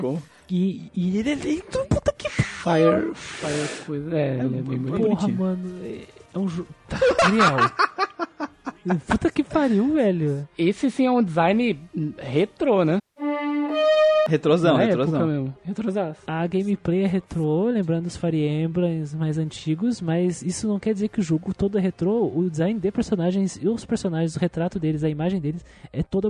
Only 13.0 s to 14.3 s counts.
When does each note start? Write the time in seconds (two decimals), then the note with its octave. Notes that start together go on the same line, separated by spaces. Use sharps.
13.21 D4
13.72 D#5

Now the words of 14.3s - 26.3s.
Retrosão, Na retrosão. mesmo. Retrosaço. A gameplay é retrô, lembrando os Fire Emblems mais antigos, mas isso não quer dizer que o jogo todo é retrô. O design de personagens e os personagens, o retrato deles, a imagem deles, é toda